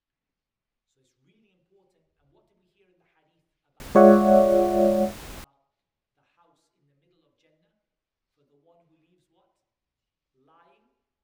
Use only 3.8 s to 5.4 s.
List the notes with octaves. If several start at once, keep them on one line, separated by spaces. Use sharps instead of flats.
G#3 F4 C#5 D5 E5 F#5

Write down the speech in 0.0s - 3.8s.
So it's really important. And what did we